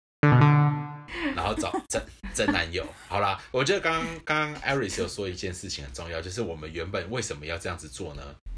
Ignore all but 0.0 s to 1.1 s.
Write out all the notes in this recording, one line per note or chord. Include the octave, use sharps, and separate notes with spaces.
D3
B2
D3